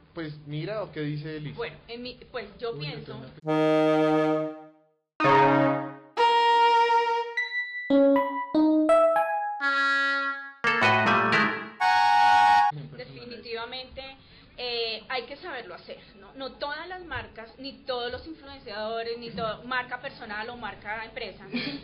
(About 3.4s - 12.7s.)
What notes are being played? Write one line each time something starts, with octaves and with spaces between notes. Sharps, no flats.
D#3
C#3 D#4
A#4
B6
C#4
B5
D#4
E5
G#5
C#4
A#3 A4
A2 F#4 B4 D#5
A#2 G3 A3 G#5
G#3 A3 E4 A#4
F#5 G#5 A#5 C#6